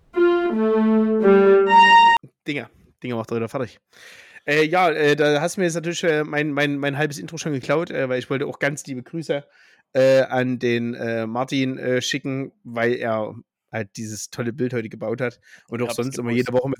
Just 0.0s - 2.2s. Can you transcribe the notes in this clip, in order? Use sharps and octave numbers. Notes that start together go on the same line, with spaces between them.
F4
A3
G3
A#5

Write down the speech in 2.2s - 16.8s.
Dinger. Dinger macht er wieder fertig. Äh, ja, äh, da hast du mir jetzt natürlich äh, mein, mein, mein halbes Intro schon geklaut, äh, weil ich wollte auch ganz liebe Grüße äh, an den äh, Martin schicken, weil er halt dieses tolle Bild heute gebaut hat und Ich auch sonst immer jede Woche mit